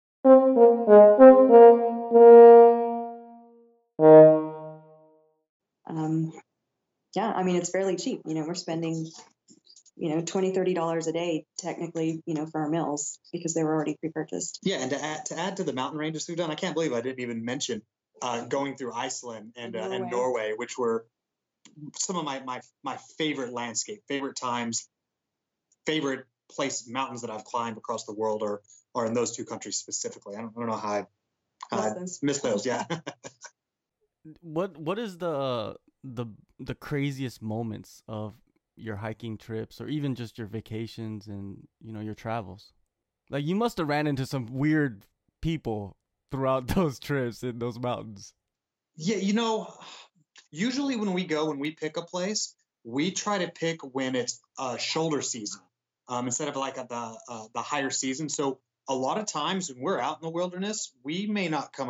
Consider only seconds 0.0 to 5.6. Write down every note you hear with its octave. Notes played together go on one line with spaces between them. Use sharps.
C4
A#3
G#3
C4
A#3
A#3
D#3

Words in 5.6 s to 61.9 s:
um, yeah, I mean it's fairly cheap. You know, we're spending you know 20 30 dollars a day technically you know for our meals because they were already pre-purchased yeah and to add to add to the mountain ranges we've done i can't believe i didn't even mention uh, going through iceland and, uh, norway. and norway which were some of my my my favorite landscape, favorite times, favorite place mountains that I've climbed across the world are are in those two countries specifically. I don't, I don't know how I uh, missed those. Yeah. what what is the the the craziest moments of your hiking trips or even just your vacations and you know your travels? Like you must have ran into some weird people throughout those trips in those mountains. Yeah, you know, usually when we go when we pick a place, we try to pick when it's uh, shoulder season um, instead of like the uh, the higher season. So a lot of times when we're out in the wilderness, we may not come